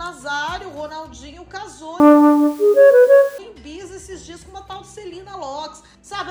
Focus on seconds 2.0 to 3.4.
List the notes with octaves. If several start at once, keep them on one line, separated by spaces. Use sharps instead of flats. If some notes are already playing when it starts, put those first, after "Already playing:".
Already playing: D4
G#4
C#5
B4
C#5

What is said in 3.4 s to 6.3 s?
em bis esses dias com uma tal de Celina Locks. Sabe?